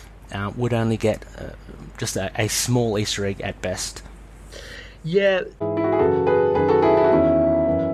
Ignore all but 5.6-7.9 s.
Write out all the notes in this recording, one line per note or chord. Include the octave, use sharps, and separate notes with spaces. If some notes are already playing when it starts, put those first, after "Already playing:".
Already playing: G#2 E3 E4 G#4
E4
F#4
G#4
F#2 C#3 E3 F#4 A4
G#4 B4
F#2 D#3 G#4 B4
F#4 A4
E4 G#4
E4
F#4
E2 D#3 C#4 E4
F#2 E3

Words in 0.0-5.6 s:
uh, would only get uh, just a, a small Easter egg at best. Yeah,